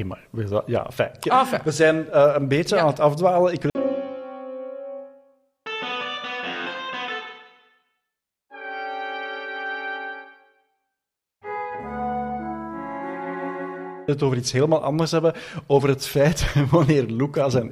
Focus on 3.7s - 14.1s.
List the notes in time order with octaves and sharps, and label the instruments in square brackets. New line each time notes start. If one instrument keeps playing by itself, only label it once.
[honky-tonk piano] C4 C#4
[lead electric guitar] A4
B3
D5
B3
F2
C5
B3
A4
[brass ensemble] C#4 D4 G4 A4 C#5 G5
[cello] G#4 B4
[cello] D2 F#5 [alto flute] B3
[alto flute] E4
[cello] F3 C#4
[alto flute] F#4